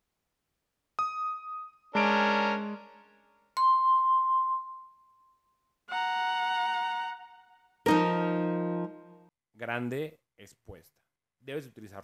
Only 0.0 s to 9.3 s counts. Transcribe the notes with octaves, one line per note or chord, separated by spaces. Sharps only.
D#6
G#3 C#4 D4 A#4 D7
C6
F#5 A#5
F3 D#4 A#4